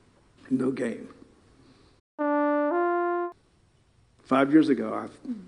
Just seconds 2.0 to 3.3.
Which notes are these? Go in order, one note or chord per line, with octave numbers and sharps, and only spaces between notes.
D4
F4